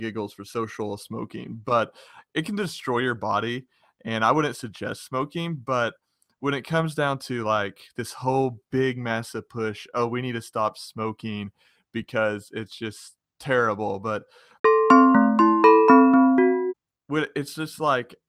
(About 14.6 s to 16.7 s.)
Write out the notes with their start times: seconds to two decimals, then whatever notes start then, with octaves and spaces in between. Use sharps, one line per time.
14.64 A4 C6
14.90 C4 C6
15.15 A3
15.39 E4 C6
15.64 A4 B5
15.88 C4 B5
16.14 C4
16.38 F#4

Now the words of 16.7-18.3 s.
it's just like